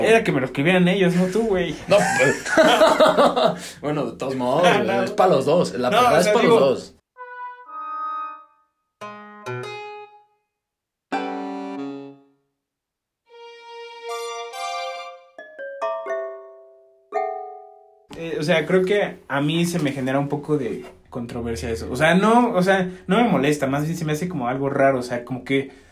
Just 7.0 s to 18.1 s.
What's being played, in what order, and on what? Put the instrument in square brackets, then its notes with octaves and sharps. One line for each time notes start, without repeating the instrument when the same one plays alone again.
[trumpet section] B4
D4 D#4 D#6
[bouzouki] G#3
B2
G#4
[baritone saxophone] G3 [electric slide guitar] C#4 F#5 [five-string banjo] A4 B4 G5
[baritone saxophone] C#3
[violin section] A#4
[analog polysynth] F5 D6
[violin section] C5 F5 D6 [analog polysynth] G5
[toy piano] D#5
C#5
E5 A#5 C6 D6
G4 C5 E5
G#4 A4 E5 F#5 G5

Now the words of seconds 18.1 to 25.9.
eh, o sea, creo que a mí se me genera un poco de controversia eso. O sea, no, o sea, no me molesta, más bien se me hace como algo raro, o sea, como que